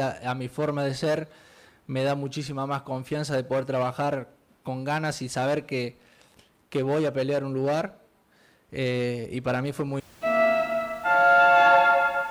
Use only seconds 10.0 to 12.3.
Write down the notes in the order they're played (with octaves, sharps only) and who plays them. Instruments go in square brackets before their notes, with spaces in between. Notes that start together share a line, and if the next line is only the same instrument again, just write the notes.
[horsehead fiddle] A#3 E5
[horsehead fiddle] C#5 A5 [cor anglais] F5